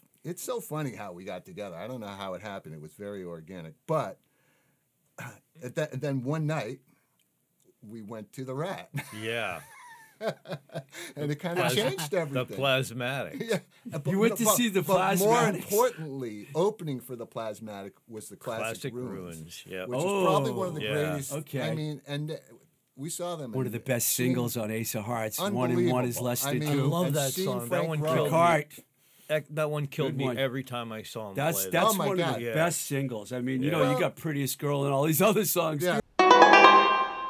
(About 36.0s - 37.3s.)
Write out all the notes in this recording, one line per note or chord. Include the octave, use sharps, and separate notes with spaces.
F#4
B4
G#5
G4
C5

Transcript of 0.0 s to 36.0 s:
it's so funny how we got together. I don't know how it happened. It was very organic, but. At that, then one night, we went to the Rat, Yeah. and it kind of Plas- changed The plasmatic. yeah, but- You went to but- see the but More importantly, opening for the Plasmatic was the Classic, Classic Ruins, yeah. which is probably one of the Oh, yeah. greatest. Okay. I mean, and uh, we saw them. One of the best singles on Ace of Hearts. One and one is Unbelievable. less I than mean, I two. love and that seeing song. That Frank one Rowe- killed me. Cart. That, that one killed Good me one. every time I saw him That's play. that's Oh, my one God. of the Yeah. best singles. I mean, you Yeah. know, you got Prettiest Girl and all these other songs Yeah.